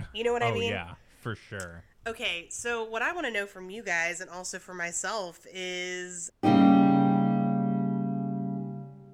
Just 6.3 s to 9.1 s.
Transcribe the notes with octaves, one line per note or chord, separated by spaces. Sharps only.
C#3 G3 A#3 D#4 G4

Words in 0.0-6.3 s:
You know what I oh mean? yeah, for sure. Okay, so what I want to know from you guys and also for myself is,